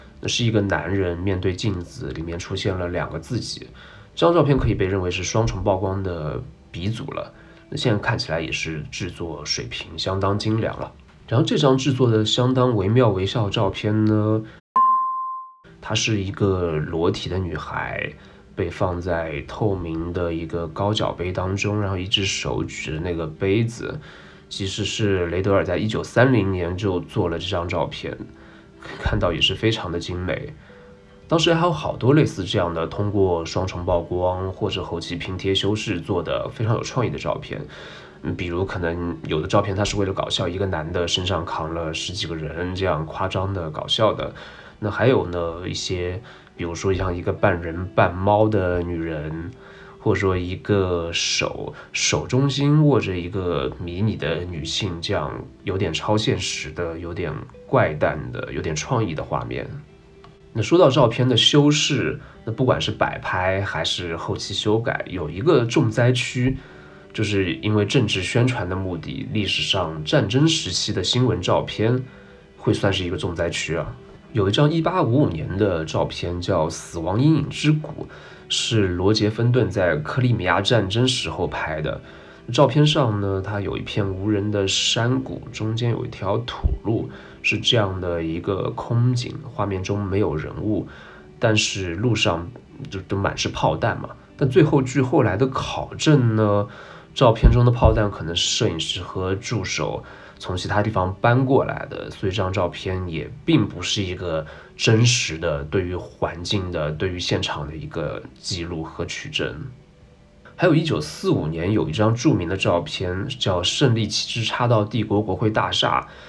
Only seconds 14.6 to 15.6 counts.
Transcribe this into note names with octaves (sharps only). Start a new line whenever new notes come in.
C6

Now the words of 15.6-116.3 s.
它是一个裸体的女孩。被放在透明的一个高脚杯当中，然后一只手举着那个杯子，其实是雷德尔在一九三零年就做了这张照片，看到也是非常的精美。当时还有好多类似这样的，通过双重曝光或者后期拼贴修饰做的非常有创意的照片。比如可能有的照片它是为了搞笑，一个男的身上扛了十几个人，这样夸张的搞笑的。那还有呢一些。比如说像一个半人半猫的女人，或者说一个手手中心握着一个迷你的女性，这样有点超现实的、有点怪诞的、有点创意的画面。那说到照片的修饰，那不管是摆拍还是后期修改，有一个重灾区，就是因为政治宣传的目的，历史上战争时期的新闻照片会算是一个重灾区啊。有一张1855年的照片叫《死亡阴影之谷》，是罗杰·芬顿在克里米亚战争时候拍的。照片上呢，它有一片无人的山谷，中间有一条土路，是这样的一个空景。画面中没有人物，但是路上就都满是炮弹嘛。但最后据后来的考证呢，照片中的炮弹可能是摄影师和助手从其他地方搬过来的，所以这张照片也并不是一个真实的对于环境的、对于现场的一个记录和取证。还有一九四五年有一张著名的照片，叫“胜利旗帜插到帝国国会大厦”，